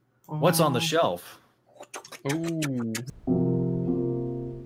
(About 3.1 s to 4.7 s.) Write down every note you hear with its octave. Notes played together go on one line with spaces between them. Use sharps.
C3 F3 C4 F4 A#4
C3 A#3 F4